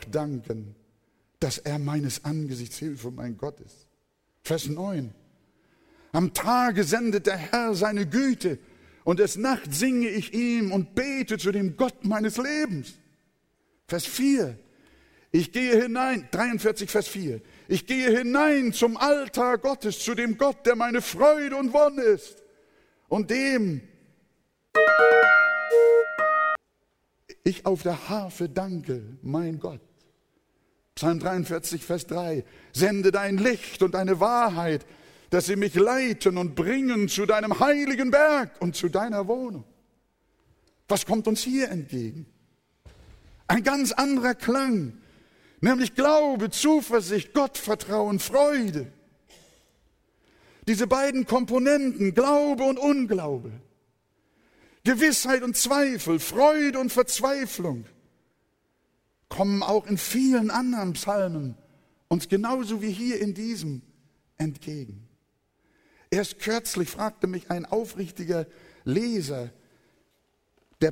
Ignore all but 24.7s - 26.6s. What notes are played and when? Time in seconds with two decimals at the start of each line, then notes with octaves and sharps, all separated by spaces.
24.75 A4 D#5
24.87 F5
24.99 A#4 F#5
25.11 F#5
25.22 F5
25.71 A#4
26.18 D#5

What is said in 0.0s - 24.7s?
danken dass er meines Angesichts Hilfe mein Gott ist. Vers 9. Am Tage sendet der Herr seine Güte und des Nacht singe ich ihm und bete zu dem Gott meines Lebens. Vers 4. Ich gehe hinein, 43 Vers 4. Ich gehe hinein zum Altar Gottes, zu dem Gott, der meine Freude und Wonne ist und dem